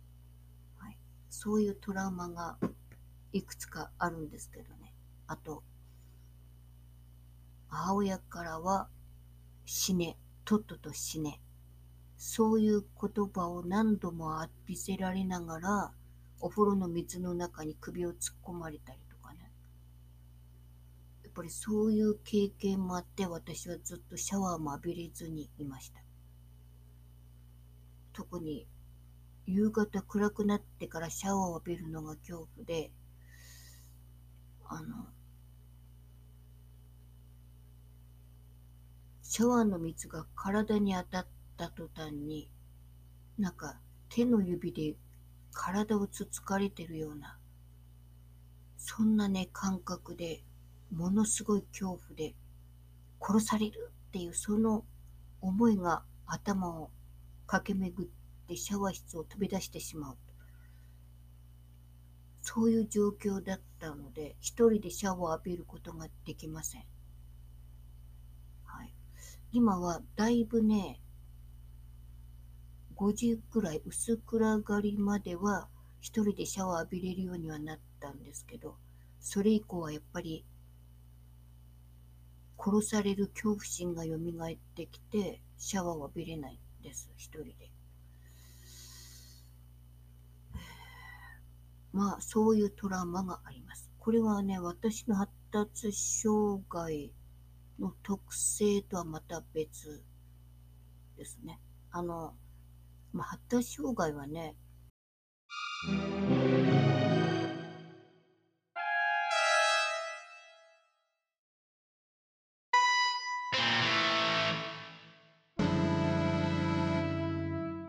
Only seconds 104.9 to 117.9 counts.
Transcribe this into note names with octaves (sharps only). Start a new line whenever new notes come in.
D6 D#6 F6
E2 G3
C3 E3 F#3 C4 F#4 G4
A2 C#3 D#5 F#5
E3 F#4 G6
F5 G5 G#5
D#5 E5
B5
A#2 C4
E3 A3
F#2 D3 F3 G3 G#3 D4 E4